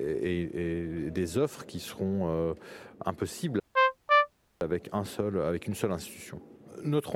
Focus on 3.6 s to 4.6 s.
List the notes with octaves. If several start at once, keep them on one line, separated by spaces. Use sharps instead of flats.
C5
D5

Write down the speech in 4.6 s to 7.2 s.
avec, un seul, avec une seule institution. Notre